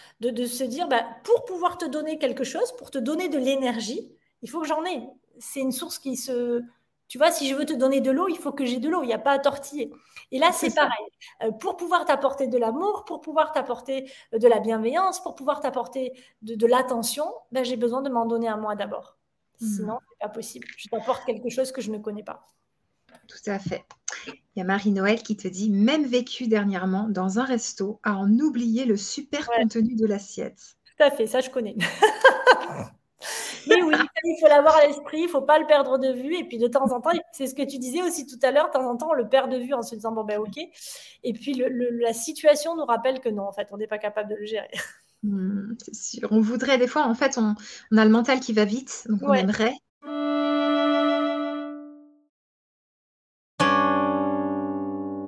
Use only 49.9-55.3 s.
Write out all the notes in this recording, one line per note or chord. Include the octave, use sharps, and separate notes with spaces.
D4 E5
G2 C#4 D4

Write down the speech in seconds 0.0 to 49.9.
de, se dire, bah, pour pouvoir te donner quelque chose, pour te donner de l'énergie, il faut que j'en ai. C'est une source qui se... Tu vois, si je veux te donner de l'eau, il faut que j'ai de l'eau, il n'y a pas à tortiller. Et là, c'est pareil. Euh, pour pouvoir t'apporter de l'amour, pour pouvoir t'apporter euh, de la bienveillance, pour pouvoir t'apporter de, l'attention, ben, j'ai besoin de m'en donner à moi d'abord. Sinon, hmm. c'est pas possible. Je t'apporte quelque chose que je ne connais pas. Tout à fait. Il y a Marie-Noël qui te dit même vécu dernièrement dans un resto à en oublier le super contenu de l'assiette. Tout à fait, ça je connais. Mais oui, il faut l'avoir à l'esprit, il ne faut pas le perdre de vue. Et puis de temps en temps, c'est ce que tu disais aussi tout à l'heure, de temps en temps, on le perd de vue en se disant, bon ben ok. Et puis la situation nous rappelle que non, en fait, on n'est pas capable de le gérer. Hmm, c'est sûr. On voudrait, des fois, en fait, on, a le mental qui va vite, donc on aimerait.